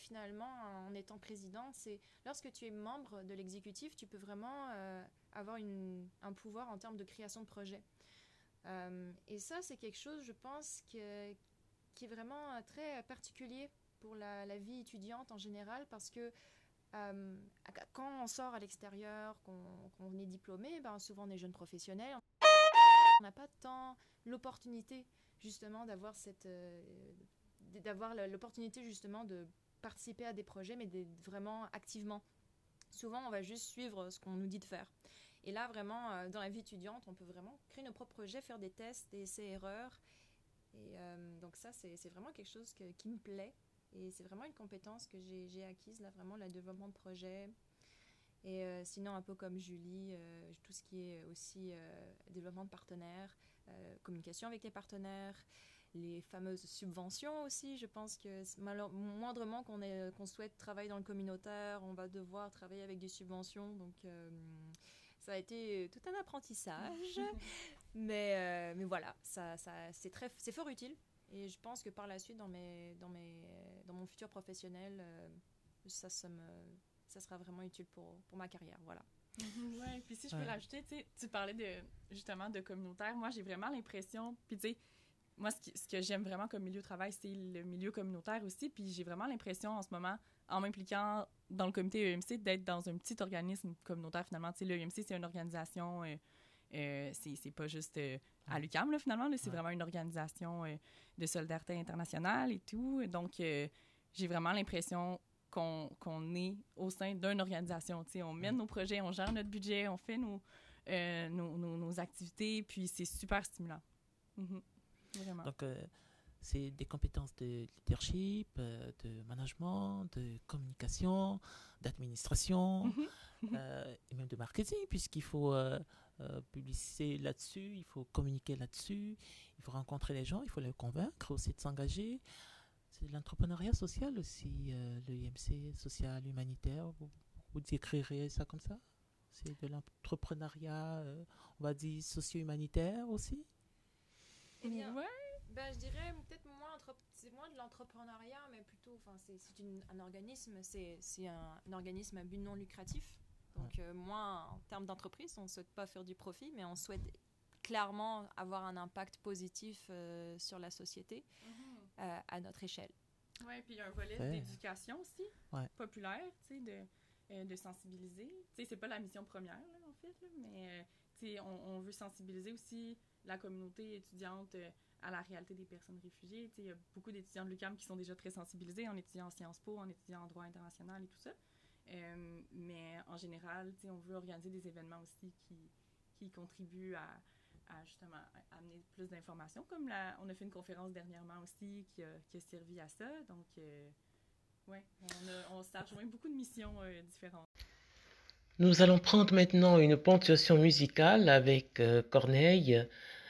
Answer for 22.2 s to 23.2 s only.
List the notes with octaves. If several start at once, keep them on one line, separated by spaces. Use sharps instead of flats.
D#5
A#5